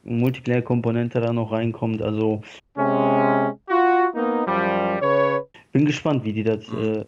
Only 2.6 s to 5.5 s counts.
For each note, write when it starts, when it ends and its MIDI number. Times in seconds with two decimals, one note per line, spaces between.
2.78 3.48 48
2.78 3.48 56
2.78 3.48 61
3.69 4.07 65
3.69 4.07 66
4.15 4.43 58
4.15 4.43 59
4.15 4.43 63
4.47 4.97 42
4.47 4.97 53
4.47 4.97 55
5.01 5.37 49
5.01 5.37 71
5.01 5.37 73